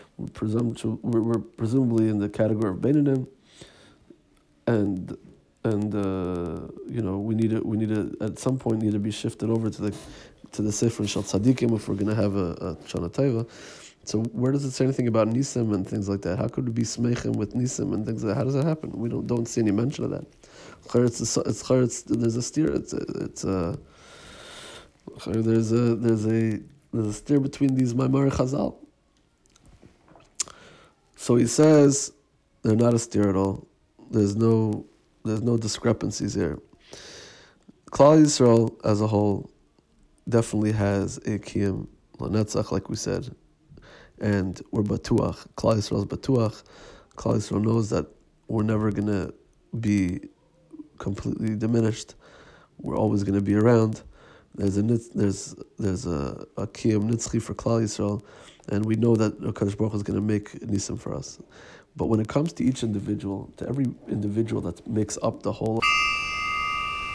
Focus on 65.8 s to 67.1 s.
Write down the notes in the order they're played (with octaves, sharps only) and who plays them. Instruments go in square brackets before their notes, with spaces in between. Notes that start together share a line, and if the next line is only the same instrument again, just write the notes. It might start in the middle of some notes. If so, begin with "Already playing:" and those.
[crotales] D6 D#6 C7 D7 E7 F7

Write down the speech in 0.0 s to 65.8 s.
we're, presum- we're, we're presumably in the category of Beinanim, and and uh, you know we need to we need to at some point need to be shifted over to the to the Sefer Shal Tzadikim if we're going to have a, a Shana Taiva. So where does it say anything about Nisim and things like that? How could it be smechim with Nisim and things like that? How does that happen? We don't don't see any mention of that. It's, it's, it's, there's a steer. It's it's a there's a there's a there's a steer between these Maimar Chazal. So he says they're not a steer at all. There's no there's no discrepancies here. Klal Yisrael as a whole definitely has a kiyum lanetzach, like we said, and we're batuach. Klal Yisrael is batuach. Klal Yisrael knows that we're never gonna be completely diminished. We're always gonna be around. There's a there's there's a, a kiyum nitzchi for Klal Yisrael, and we know that Hakadosh Baruch Hu is to make nisim for us. But when it comes to each individual, to every individual that makes up the whole